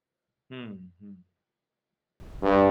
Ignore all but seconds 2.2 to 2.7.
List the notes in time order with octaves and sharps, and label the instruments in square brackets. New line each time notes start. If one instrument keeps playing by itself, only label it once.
[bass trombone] G2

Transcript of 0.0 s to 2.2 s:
हम्म हम्म।